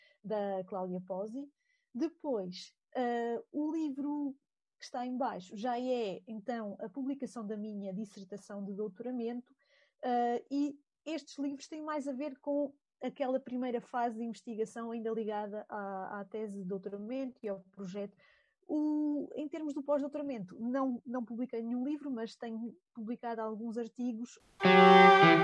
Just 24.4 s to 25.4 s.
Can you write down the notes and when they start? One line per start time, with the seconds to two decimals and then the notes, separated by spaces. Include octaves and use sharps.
24.65 F#3 G4
25.23 E3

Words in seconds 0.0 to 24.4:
da Cláudia Posi. Depois, o livro que está em baixo já é, então, a publicação da minha dissertação de doutoramento uh, e estes livros têm mais a ver com aquela primeira fase de investigação ainda ligada à, à tese de doutoramento e ao projeto o, em termos do pós-doutoramento, não, não publiquei nenhum livro, mas tenho publicado alguns artigos